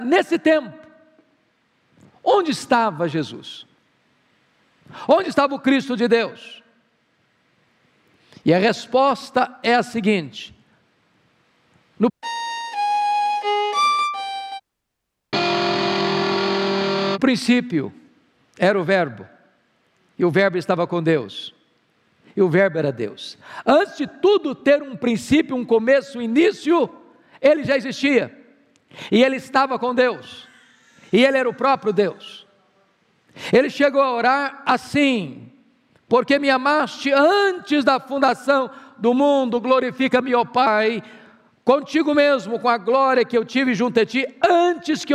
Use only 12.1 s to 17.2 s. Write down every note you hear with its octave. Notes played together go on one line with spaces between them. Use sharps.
A#5
G#5
G#4
D6
G5
G3 F4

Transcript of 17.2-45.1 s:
princípio era o Verbo e o Verbo estava com Deus. E o Verbo era Deus. Antes de tudo ter um princípio, um começo, um início, ele já existia. E ele estava com Deus. E ele era o próprio Deus. Ele chegou a orar assim: Porque me amaste antes da fundação do mundo, glorifica-me, ó Pai, contigo mesmo, com a glória que eu tive junto a ti, antes que